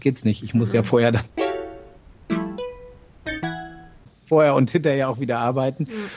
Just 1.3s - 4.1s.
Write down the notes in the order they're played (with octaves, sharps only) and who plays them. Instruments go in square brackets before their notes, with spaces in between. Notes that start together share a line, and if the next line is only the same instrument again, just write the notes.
[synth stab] E4 F#4 G4 A4 C#5 F5
F3 G3 A3 E4
B4
A1 D#4 G6 A6 C#7
E3 E4 F#5 G#6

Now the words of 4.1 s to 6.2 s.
vorher und hinterher auch wieder arbeiten mhm.